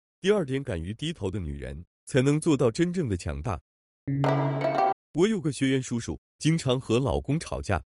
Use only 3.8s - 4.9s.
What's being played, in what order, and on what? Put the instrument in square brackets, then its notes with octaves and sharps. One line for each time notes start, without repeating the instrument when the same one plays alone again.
[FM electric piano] C#3
[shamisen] D3 D#4 E4
[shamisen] F3 E4 [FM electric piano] C#7
[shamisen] F#4 G4 [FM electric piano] F5 B5